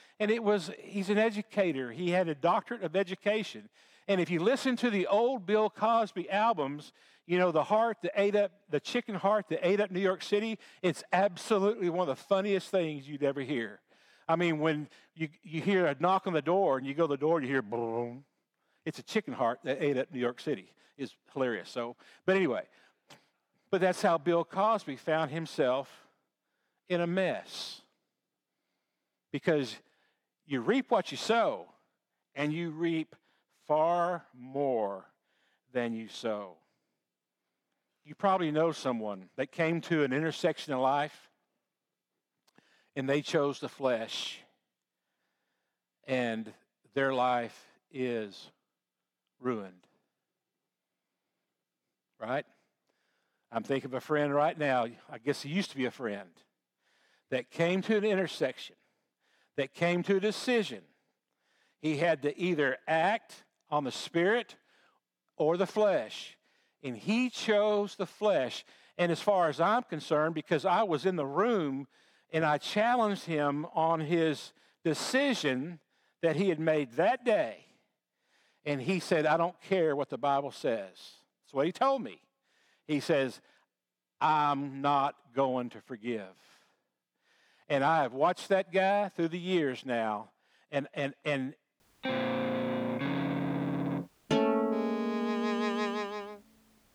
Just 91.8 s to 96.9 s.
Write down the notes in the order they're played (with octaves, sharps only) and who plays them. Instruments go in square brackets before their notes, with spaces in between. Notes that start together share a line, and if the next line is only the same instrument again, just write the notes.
[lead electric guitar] A#2 C4
F2 C#3
[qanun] A3 C#4 [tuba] A#3
[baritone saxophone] G#3